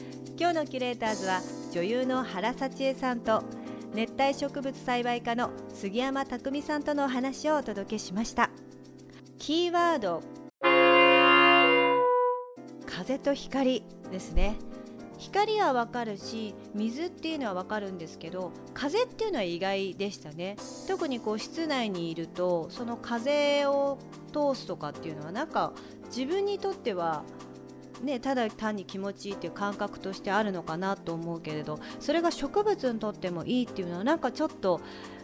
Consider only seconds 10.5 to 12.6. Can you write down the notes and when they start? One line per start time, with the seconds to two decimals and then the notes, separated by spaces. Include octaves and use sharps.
10.64 C#3 F4 C5
11.63 B4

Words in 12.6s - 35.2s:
風と光ですね。光はわかるし水っていうのはわかるんですけど風っていうのは意外でしたね。特にこう室内にいるとその風を通すとかっていうのはなんか自分にとってはね、ただ単に気持ちいいっていう感覚としてあるのかなと思うけれどそれが植物にとってもいいっていうのはなんかちょっと